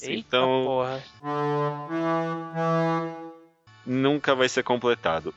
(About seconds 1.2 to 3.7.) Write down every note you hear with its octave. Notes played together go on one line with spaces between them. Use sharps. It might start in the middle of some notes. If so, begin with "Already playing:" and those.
D3
E3
E3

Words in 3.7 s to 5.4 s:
Nunca vai ser completado.